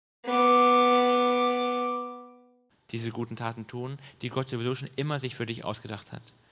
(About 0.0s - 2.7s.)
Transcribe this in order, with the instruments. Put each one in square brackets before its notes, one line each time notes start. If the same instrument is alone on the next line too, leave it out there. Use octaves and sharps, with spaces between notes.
[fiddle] B3 D6